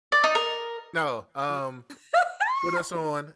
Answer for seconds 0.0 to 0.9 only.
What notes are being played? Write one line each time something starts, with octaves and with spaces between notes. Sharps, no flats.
D5
D#4
A#4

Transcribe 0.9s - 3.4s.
No. Um, put us on.